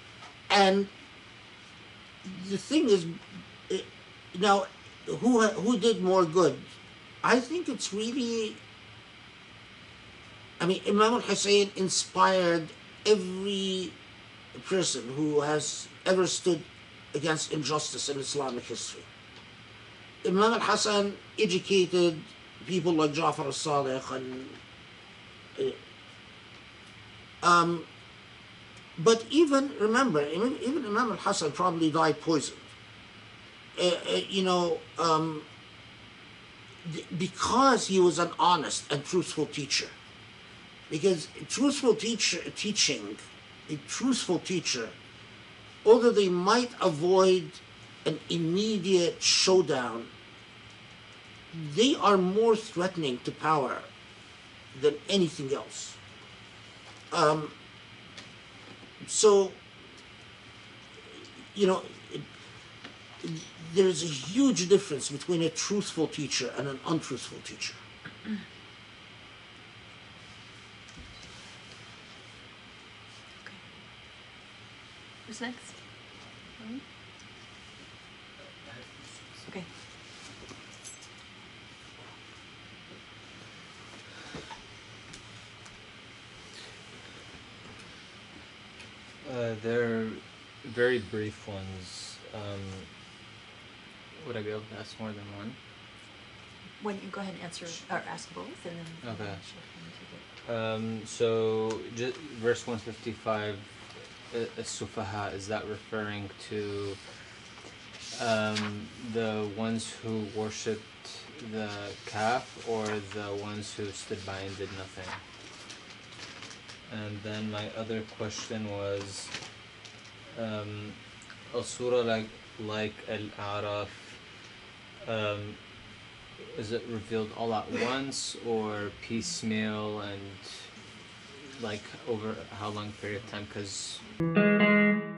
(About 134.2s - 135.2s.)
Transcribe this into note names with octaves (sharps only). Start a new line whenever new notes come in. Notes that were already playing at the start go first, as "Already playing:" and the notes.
Already playing: E3
G#3
G#3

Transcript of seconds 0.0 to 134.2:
and the thing is, eh, now, who who did more good? I think it's really. I mean, Imam al Hussein inspired every person who has ever stood against injustice in Islamic history. Imam al Hassan educated people like Ja'far al Sadiq and. Um, but even remember, even, even Imam al Hassan probably died poisoned. Uh, uh, you know, um, th- because he was an honest and truthful teacher. Because truthful teacher teaching, a truthful teacher, although they might avoid an immediate showdown, they are more threatening to power than anything else. Um, so you know there's a huge difference between a truthful teacher and an untruthful teacher. Who's next? Ryan? Okay. Uh, they're very brief ones. Um, would I be able to ask more than one? Don't you go ahead and answer or ask both, and then Okay. Um, so, ju- verse 155, uh, Sufaha, is that referring to um, the ones who worshipped the calf or the ones who stood by and did nothing? And then my other question was um, a surah like, like Al Araf, um, is it revealed all at once or piecemeal and like over how long period of time? Because